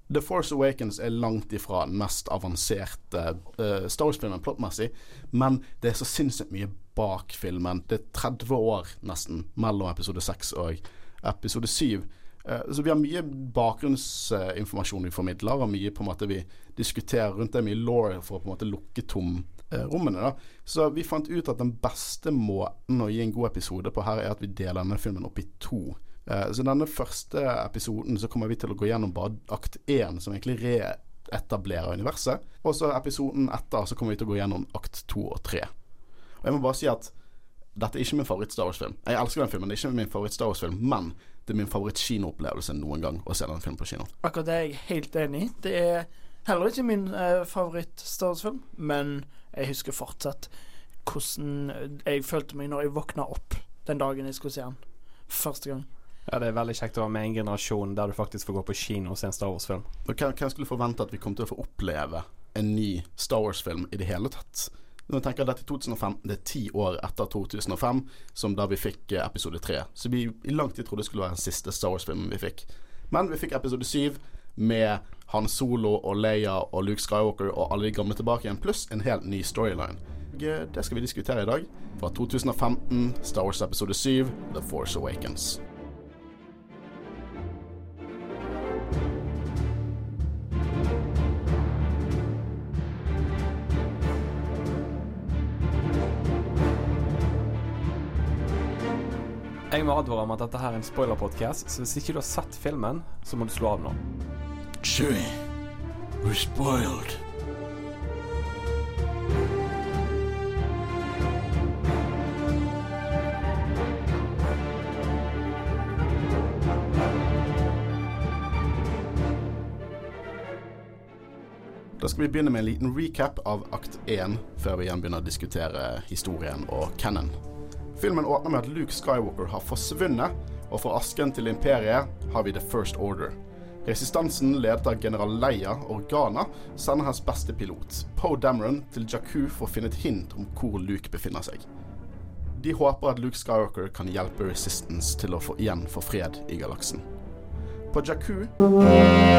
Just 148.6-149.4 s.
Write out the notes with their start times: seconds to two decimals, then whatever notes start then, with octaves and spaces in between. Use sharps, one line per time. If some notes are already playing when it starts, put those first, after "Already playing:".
Already playing: G3
148.83 F2 F3